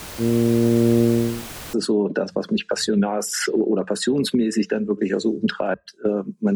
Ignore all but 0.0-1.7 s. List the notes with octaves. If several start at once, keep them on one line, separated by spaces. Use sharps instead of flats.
A#2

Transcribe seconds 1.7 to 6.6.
ist so das, was mich passionars oder passionsmäßig dann wirklich auch so umtreibt, äh, man